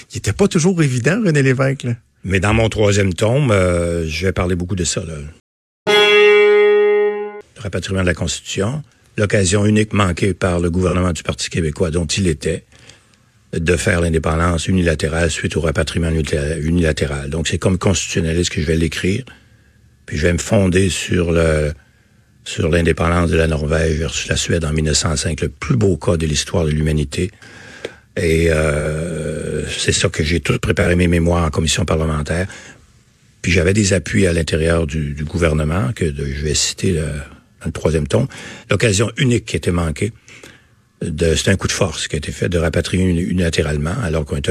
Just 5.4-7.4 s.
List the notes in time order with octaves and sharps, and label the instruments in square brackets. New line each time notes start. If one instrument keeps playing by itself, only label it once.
[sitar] G#3 G#4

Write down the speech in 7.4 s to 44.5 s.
rapatriement de la Constitution, l'occasion unique manquée par le gouvernement du Parti québécois dont il était de faire l'indépendance unilatérale suite au rapatriement unilatéral. Donc, c'est comme constitutionnaliste que je vais l'écrire. Puis je vais me fonder sur sur l'indépendance de la Norvège versus la Suède en 1905, le plus beau cas de l'histoire de l'humanité. Et euh, c'est ça que j'ai tout préparé mes mémoires en commission parlementaire. Puis j'avais des appuis à l'intérieur du, gouvernement que je vais citer dans le troisième tome. L'occasion unique qui était manquée, c'est un coup de force qui a été fait de rapatrier unilatéralement, alors qu'on était